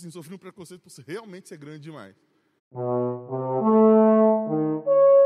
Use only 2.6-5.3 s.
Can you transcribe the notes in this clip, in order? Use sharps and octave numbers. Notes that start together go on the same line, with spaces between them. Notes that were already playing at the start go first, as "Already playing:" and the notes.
B2
C3
A3
D#3
C#5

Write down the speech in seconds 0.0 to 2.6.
assim, sofri um preconceito por realmente ser grande demais.